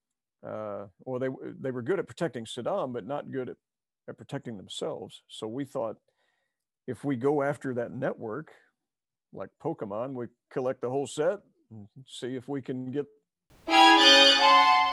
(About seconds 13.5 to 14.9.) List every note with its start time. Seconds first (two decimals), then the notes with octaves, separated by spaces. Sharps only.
13.68 E4 G#4 G5 B5 F6 G#6
13.99 C#4 D#6 F#6 G6 A6
14.41 F#5 A5 C6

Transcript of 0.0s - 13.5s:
uh, or they they were good at protecting Saddam, but not good at, at protecting themselves. So we thought if we go after that network, like Pokemon, we collect the whole set and see if we can get